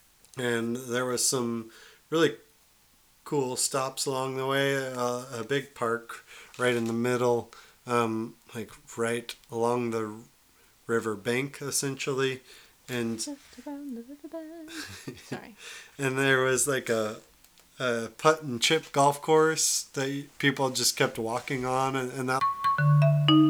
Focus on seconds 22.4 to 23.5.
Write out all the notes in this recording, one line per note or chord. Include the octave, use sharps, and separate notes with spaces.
C#6
C#6
D3
E5
D#4